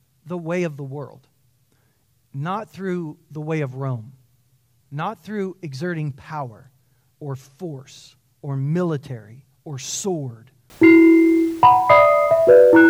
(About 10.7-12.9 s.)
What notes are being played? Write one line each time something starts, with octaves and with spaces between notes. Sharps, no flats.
E4 F#4 C7
F#5 A#5 B5
D5 E5 B5 D#6 C7
E5
F#4 B4 D5
E4 A#5 F#6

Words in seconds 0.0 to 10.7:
the way of the world, not through the way of Rome, not through exerting power or force or military or sword